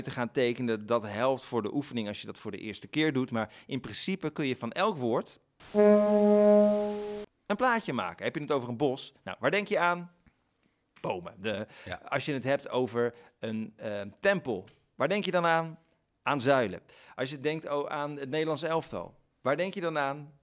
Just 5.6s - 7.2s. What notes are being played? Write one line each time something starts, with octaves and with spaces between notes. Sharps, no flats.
G#3
G#3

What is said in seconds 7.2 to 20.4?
een plaatje maken. Heb je het over een bos? Nou, waar denk je aan? Bomen. De, Ja. Als je het hebt over een eh, tempel, waar denk je dan aan? Aan zuilen. Als je denkt oh, aan het Nederlands elftal, waar denk je dan aan?